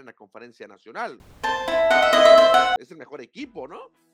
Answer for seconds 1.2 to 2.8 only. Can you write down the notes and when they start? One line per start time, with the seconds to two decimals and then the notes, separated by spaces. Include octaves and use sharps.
1.44 C5 A5
1.68 E4
1.91 D#5 F#5
2.02 E5
2.13 E4 D#5
2.25 E5
2.38 C5 E5
2.54 F#5